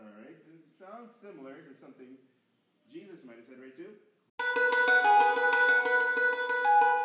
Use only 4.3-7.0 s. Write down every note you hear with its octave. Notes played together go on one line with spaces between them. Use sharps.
B4
B4
B4
F#5
G#4
B4
B4
B4
F#5
B4
B4
B4
B4
B4
G#5
B4